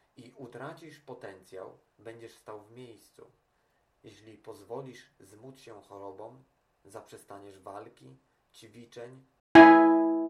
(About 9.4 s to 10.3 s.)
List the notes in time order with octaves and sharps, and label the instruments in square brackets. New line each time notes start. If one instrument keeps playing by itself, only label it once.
[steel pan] E4 G#5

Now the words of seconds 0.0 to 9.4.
i utracisz potencjał, będziesz stał w miejscu. Jeśli pozwolisz zmóc się chorobom, zaprzestaniesz walki, ćwiczeń,